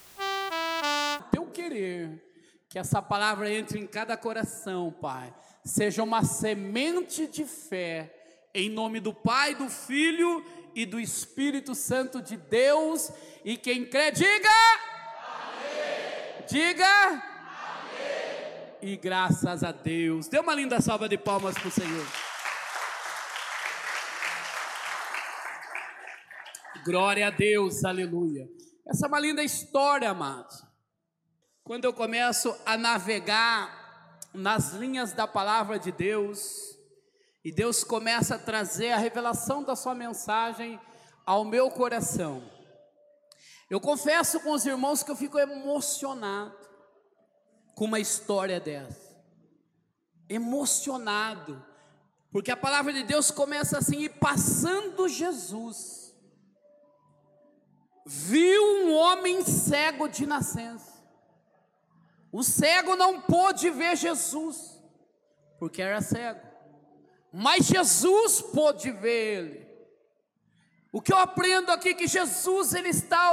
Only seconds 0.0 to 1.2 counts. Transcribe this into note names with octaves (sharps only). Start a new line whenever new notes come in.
G4
E4
D4